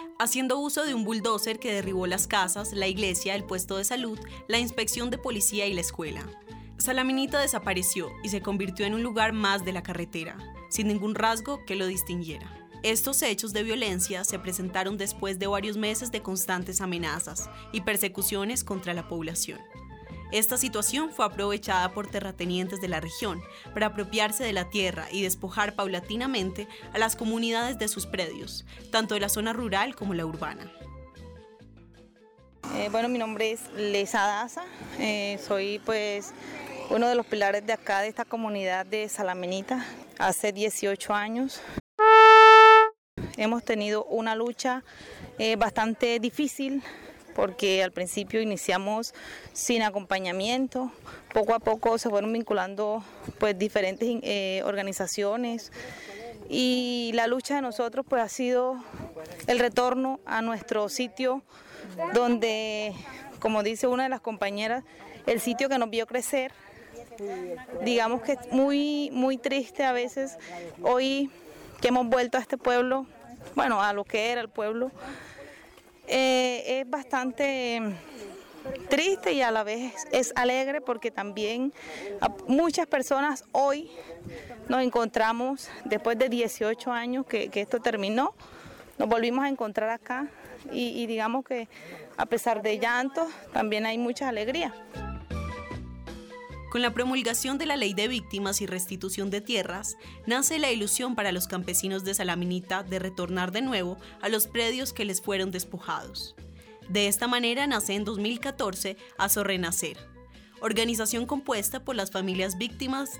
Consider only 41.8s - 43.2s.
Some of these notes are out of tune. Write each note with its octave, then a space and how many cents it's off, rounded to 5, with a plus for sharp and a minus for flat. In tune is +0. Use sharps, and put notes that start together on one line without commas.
A4 +5